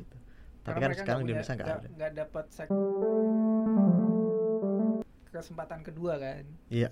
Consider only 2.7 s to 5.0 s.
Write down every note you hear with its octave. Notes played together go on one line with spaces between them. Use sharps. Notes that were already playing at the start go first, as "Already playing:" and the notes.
Already playing: G3
A3
A3
G3
F3
A3
G3
A3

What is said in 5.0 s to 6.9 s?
kesempatan kedua kan Iya.